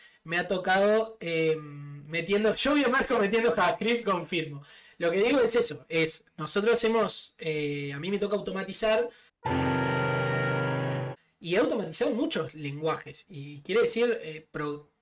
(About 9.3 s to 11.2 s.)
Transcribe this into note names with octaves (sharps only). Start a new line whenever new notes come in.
F2 C3 D#3 G4 A#4 B4 C#5 A5